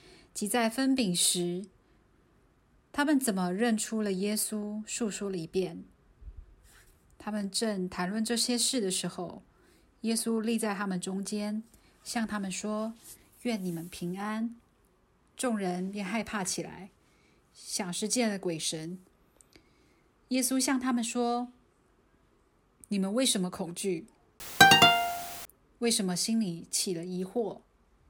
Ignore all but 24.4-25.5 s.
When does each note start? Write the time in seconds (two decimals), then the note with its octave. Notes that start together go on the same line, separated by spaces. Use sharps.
24.61 G5
24.71 A#5
24.82 F5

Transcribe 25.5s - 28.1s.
为什么心里起了疑惑？